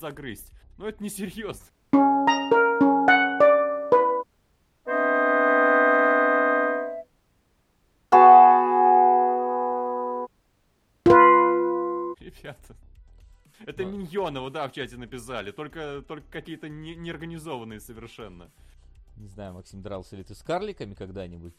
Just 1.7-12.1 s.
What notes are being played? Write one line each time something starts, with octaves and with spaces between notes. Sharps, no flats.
C#4
A#5
A#4
C#4
F#5
D5
B4
B3 C4 D4 C5 D#5 E5
B3 F#4 G#4 A5
F4 B4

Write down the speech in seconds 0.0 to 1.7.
загрызть. Но это несерьезно,